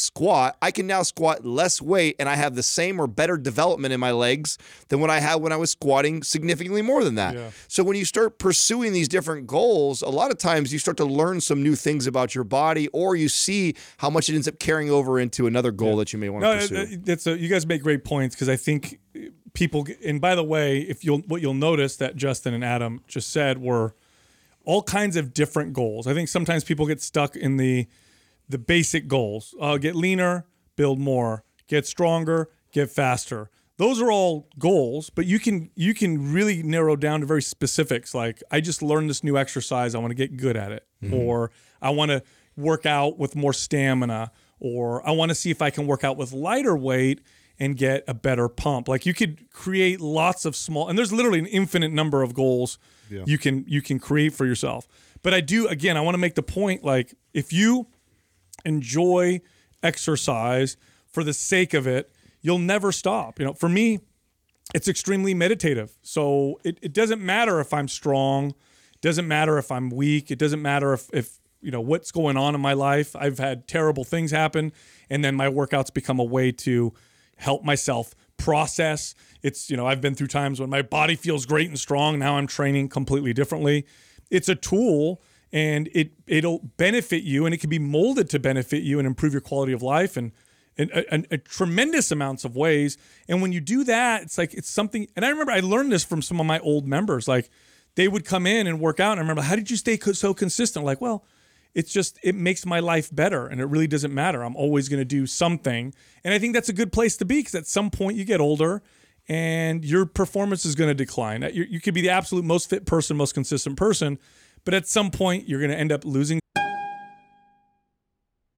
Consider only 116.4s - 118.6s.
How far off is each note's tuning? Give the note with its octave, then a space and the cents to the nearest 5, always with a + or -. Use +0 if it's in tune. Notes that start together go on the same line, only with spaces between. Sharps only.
G#5 -40